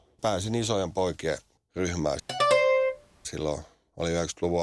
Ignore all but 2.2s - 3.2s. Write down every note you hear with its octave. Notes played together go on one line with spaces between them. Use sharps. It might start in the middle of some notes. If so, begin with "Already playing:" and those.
F#5
D5
C5